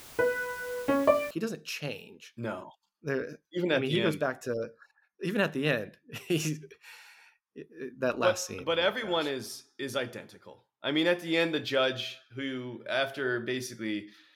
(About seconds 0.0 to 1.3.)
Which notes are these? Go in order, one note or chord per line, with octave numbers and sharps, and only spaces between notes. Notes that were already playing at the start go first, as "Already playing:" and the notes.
B4
C#4
D5